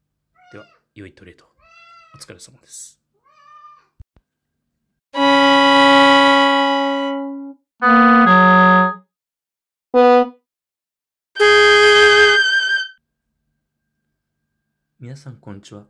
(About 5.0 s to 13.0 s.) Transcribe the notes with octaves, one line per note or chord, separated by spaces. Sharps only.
C#4 B5
A#3 B3
F#3 G#4
B3
G#4 G6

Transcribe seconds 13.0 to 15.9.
皆さん、こんにちは。